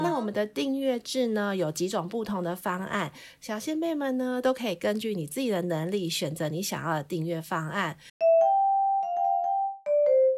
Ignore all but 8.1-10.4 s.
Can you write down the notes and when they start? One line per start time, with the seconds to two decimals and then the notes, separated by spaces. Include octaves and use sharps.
8.21 E5
8.41 G5
9.03 F5
9.17 G5
9.25 F5
9.44 G5
9.86 D5
10.06 C5